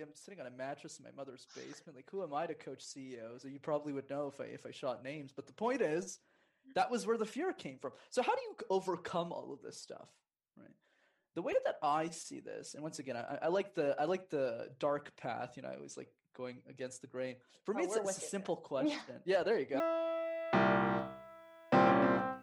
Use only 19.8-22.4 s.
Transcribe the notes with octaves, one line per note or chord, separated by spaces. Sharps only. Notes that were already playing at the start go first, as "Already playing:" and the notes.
Already playing: E4
C2 A#2 G3
C2 A#2 G3 C4
C#4
C4
C4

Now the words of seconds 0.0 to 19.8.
I'm sitting on a mattress in my mother's basement. Like who am I to coach CEOs? You probably would know if I if I shot names. But the point is, that was where the fear came from. So how do you overcome all of this stuff? Right. The way that I see this, and once again, I, I like the I like the dark path. You know, I always like going against the grain. For oh, me, oh, it's a simple question. Yeah. yeah. there you go.